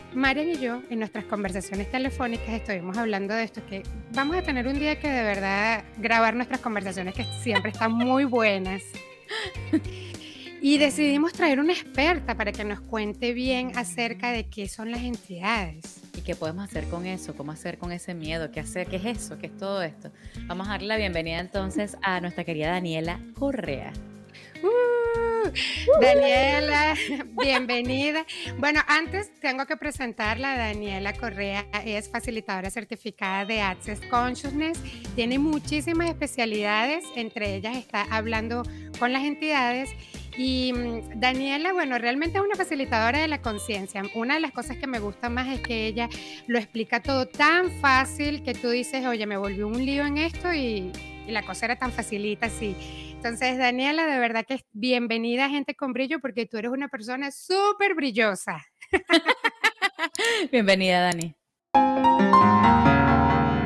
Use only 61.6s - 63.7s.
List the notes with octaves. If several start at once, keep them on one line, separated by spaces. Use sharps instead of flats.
C4 G#5
C4
A#5
G3
C6
G#2
D#2 A#5
C#3
D#2
D#2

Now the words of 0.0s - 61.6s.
Marian y yo, en nuestras conversaciones telefónicas, estuvimos hablando de esto, que vamos a tener un día que de verdad grabar nuestras conversaciones, que siempre están muy buenas. Y decidimos traer una experta para que nos cuente bien acerca de qué son las entidades. ¿Y qué podemos hacer con eso? ¿Cómo hacer con ese miedo? ¿Qué hacer? ¿Qué es eso? ¿Qué es todo esto? Vamos a darle la bienvenida entonces a nuestra querida Daniela Correa. Uh, Daniela, bienvenida. Bueno, antes tengo que presentarla. Daniela Correa es facilitadora certificada de Access Consciousness. Tiene muchísimas especialidades, entre ellas está hablando con las entidades. Y mm, Daniela, bueno, realmente es una facilitadora de la conciencia. Una de las cosas que me gusta más es que ella lo explica todo tan fácil que tú dices, oye, me volvió un lío en esto y, y la cosa era tan facilita así. Entonces, Daniela, de verdad que es bienvenida Gente con Brillo porque tú eres una persona súper brillosa. Bienvenida, Dani.